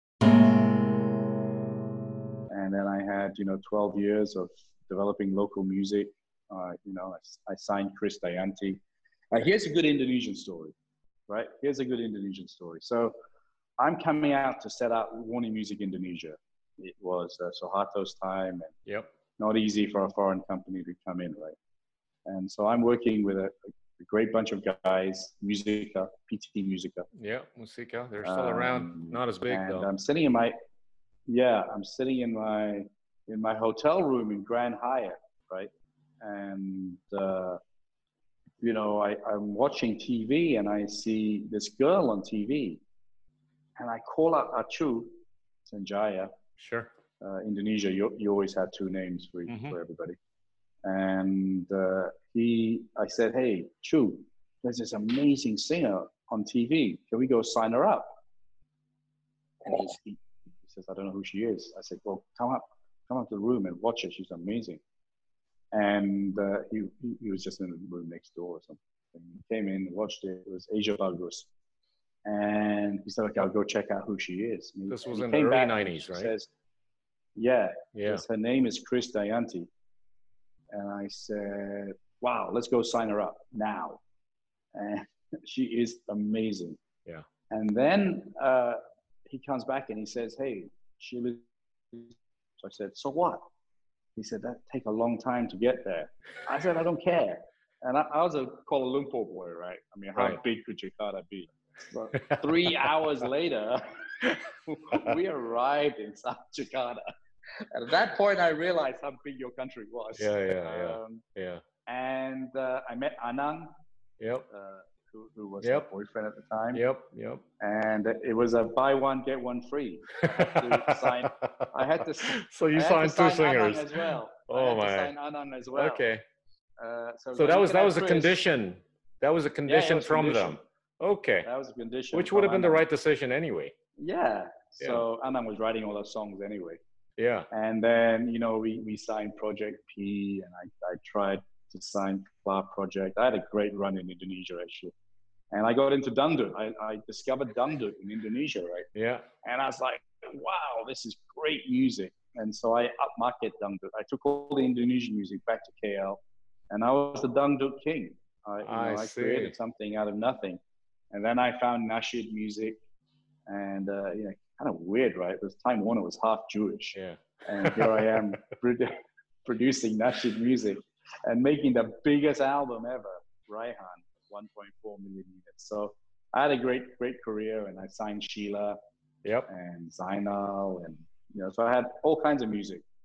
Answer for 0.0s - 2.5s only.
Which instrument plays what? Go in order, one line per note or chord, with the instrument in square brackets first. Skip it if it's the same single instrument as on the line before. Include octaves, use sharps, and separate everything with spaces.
[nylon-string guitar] A2 C3 G#3 A#3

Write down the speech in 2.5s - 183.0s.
And then I had, you know, 12 years of developing local music. Uh, you know, I, I signed Krisdayanti. Uh, here's a good Indonesian story, right? Here's a good Indonesian story. So I'm coming out to set up Warner Music Indonesia. It was uh, Suharto's time and Yep. not easy for a foreign company to come in, right? And so I'm working with a, a great bunch of guys, Musica, PT Musica. Yeah, Musica. They're still um, around, not as big and though. I'm sitting in my, yeah, I'm sitting in my in my hotel room in Grand Hyatt, right? And uh, you know, I, I'm watching TV and I see this girl on TV, and I call out Achu Sanjaya. Sure. Uh, Indonesia, you, you always had two names for, mm-hmm. for everybody. And uh, he, I said, hey, Chu, there's this amazing singer on TV. Can we go sign her up? And he, he says, I don't know who she is. I said, well, come up, come up to the room and watch her. She's amazing. And uh, he, he was just in the room next door or something. He came in, watched it. It was Asia Bagus. And he said, okay, I'll go check out who she is. And this was in the early 90s, right? Says, yeah. Yeah. Her name is Krisdayanti. And I said, wow, let's go sign her up now. And she is amazing. Yeah. And then uh, he comes back and he says, hey, she lives. So I said, so what? He said, that take a long time to get there. I said, I don't care. And I, I was a Kuala Lumpur boy, right? I mean, how Right. big could Jakarta be? But three hours later, we arrived in South Jakarta. And at that point, I realized how big your country was. Yeah, yeah, yeah. Um, Yeah. and uh, I met Anang, Yep. uh, who, who was Yep. my boyfriend at the time. Yep. Yep. And it was a buy one, get one free. to sign- I had to, so you I had signed two singers. As well. I Oh, had my. sign Anang as well. Okay. Uh, so, So that was that at was a condition. That was a condition was from condition. them. Okay. That was a condition. Which would have been the right decision anyway. Yeah. So Anang was writing all those songs anyway. Yeah. And then, you know, we, we signed Project P and I, I tried to sign Club Project. I had a great run in Indonesia actually. And I got into Dangdut. I, I discovered Dangdut in Indonesia, right? Yeah. And I was like, wow, this is great music. And so I upmarket Dangdut. I took all the Indonesian music back to KL and I was the Dangdut king. I, you know, I created something out of nothing. And then I found Nasheed music and, uh, you know, kind of weird, right? Because Time Warner was half Jewish Yeah. and here I am produ- producing Nasheed music and making the biggest album ever, Raihan, 1.4 million units. So I had a great, great career, and I signed Sheila Yep. and Zainal, and you know, so I had all kinds of music,